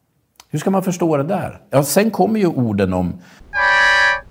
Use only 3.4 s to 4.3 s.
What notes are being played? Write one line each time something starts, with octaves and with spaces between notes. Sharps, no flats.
C#5 D5 G5 G#5 B5